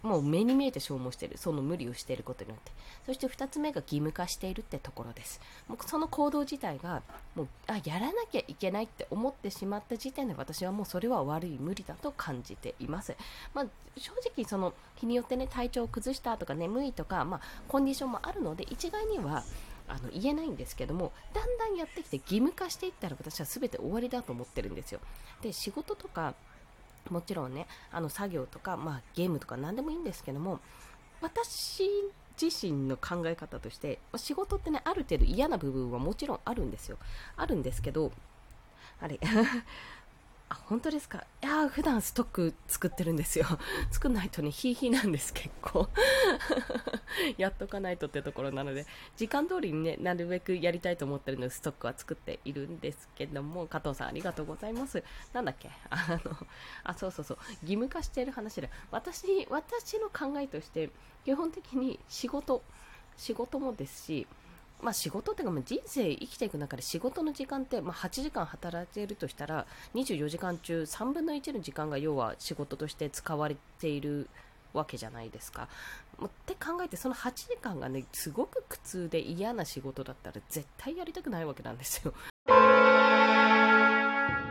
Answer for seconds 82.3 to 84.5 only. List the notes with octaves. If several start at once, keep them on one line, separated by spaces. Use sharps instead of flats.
A3 C#4 B4 C5